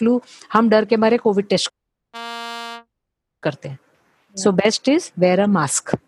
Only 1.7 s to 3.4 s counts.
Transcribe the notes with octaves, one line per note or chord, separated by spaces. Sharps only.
A#3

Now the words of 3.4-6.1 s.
करते हैं। So best is wear a mask